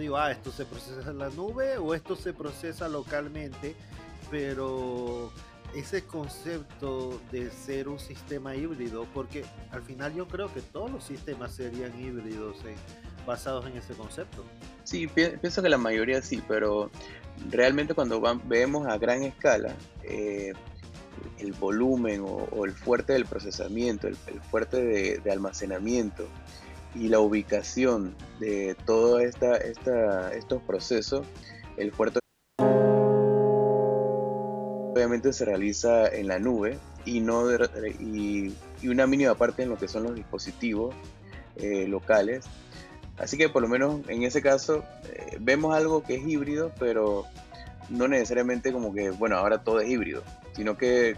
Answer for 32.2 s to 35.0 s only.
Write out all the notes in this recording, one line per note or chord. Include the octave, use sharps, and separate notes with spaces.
C3 G#3 C5